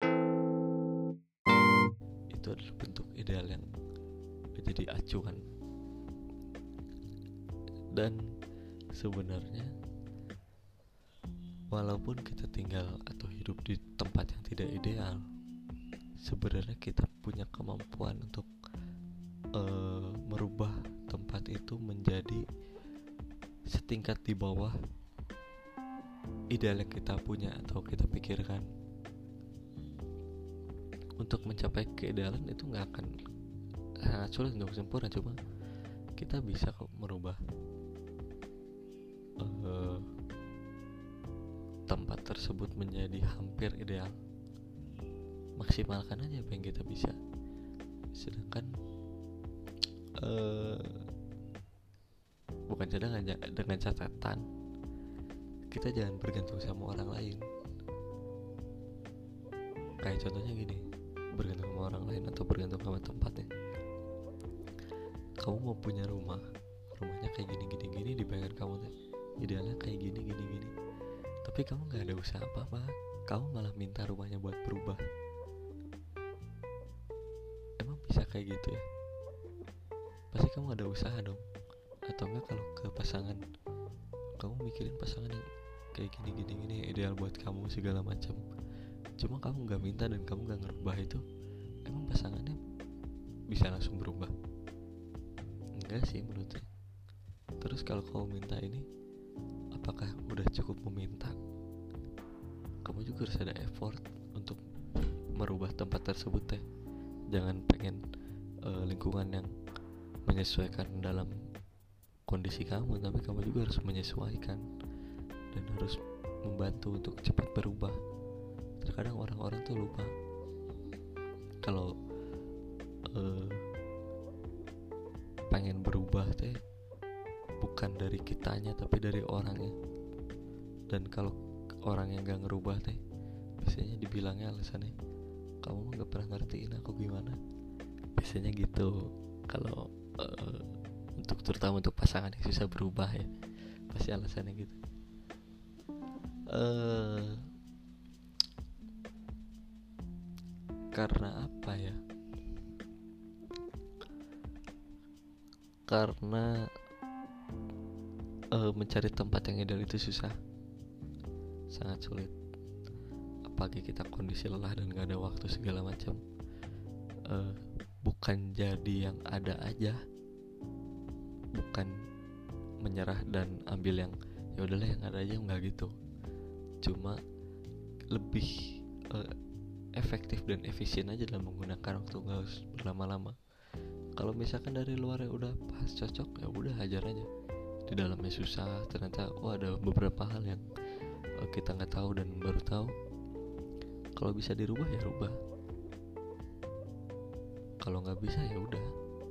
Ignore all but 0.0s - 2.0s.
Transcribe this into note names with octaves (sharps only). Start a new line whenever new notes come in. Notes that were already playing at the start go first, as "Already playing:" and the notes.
E3 C4 A4
G2 A#2 A#4 C6